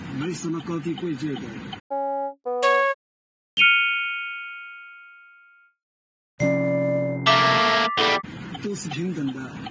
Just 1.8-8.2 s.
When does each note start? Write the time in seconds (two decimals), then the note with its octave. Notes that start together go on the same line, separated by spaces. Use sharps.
1.91 C#4
2.45 B3
2.62 C#5
3.57 F6 C#7 D#7 F7 G7
6.40 C3 F3 C#4 D5 C7
7.27 A3 A#3 E5 D6 A6 B6
7.98 E2 G3 A4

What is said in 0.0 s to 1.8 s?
没什么高低贵贱的，